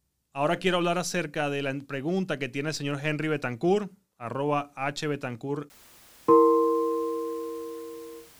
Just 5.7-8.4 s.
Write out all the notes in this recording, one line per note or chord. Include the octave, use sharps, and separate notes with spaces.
E4 A#4 C6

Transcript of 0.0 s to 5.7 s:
Ahora quiero hablar acerca de la pregunta que tiene el señor Henry Betancourt, arroba hbetancourt